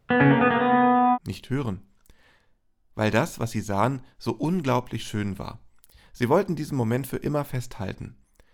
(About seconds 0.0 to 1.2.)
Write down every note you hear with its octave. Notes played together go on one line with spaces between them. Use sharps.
B3
C#3 C#4
A#3
B3
A#3
B3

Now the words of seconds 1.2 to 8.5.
nicht hören? Weil das, was sie sahen, so unglaublich schön war. Sie wollten diesen Moment für immer festhalten.